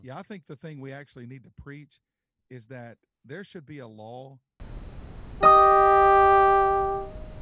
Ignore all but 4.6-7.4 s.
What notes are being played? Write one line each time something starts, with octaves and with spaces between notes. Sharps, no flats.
G4 D#5 D#6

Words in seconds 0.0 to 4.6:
Yeah, I think the thing we actually need to preach is that there should be a law